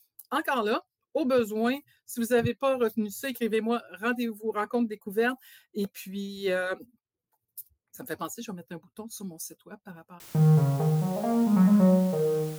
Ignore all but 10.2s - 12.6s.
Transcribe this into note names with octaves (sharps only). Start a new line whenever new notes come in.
D#3
C#3
D#3
F#3
G#3
A#3
G#3
F#3
G#3
F#3
D#3